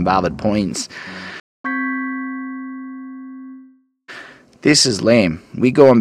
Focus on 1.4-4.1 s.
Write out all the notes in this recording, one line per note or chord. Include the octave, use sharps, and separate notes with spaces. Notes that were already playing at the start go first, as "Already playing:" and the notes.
C4 C#6 G6 G#6 B6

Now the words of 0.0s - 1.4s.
valid points.